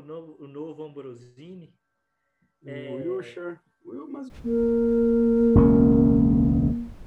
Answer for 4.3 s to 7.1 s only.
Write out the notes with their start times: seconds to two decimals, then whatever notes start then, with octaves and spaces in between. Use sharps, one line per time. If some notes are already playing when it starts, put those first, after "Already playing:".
4.45 A#3 A#4
5.55 E1 C#2 C#4